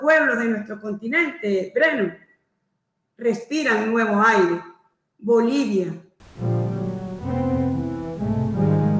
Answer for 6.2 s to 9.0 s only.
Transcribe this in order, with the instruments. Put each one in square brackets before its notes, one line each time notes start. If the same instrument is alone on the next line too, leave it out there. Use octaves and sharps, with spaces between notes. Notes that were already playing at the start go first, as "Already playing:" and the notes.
[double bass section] A#2 D3 F3 G3
F#3
F1 B3 C4
E3
B1 G#2 C3 G#3 A3
G#2 D#3 F3 G3 G#3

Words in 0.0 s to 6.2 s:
pueblos de nuestro continente, Breno, respiran nuevo aire. Bolivia,